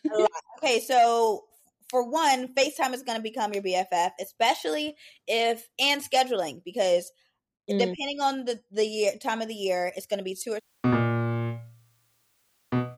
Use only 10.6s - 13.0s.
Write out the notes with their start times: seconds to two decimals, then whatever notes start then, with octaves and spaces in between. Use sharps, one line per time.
10.84 B2
10.92 A#2
12.72 B2